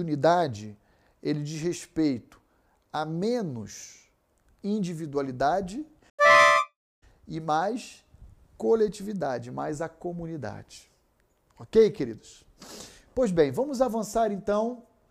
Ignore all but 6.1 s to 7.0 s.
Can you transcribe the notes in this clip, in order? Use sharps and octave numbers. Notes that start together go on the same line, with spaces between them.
D5 E5 C6 D6 D#6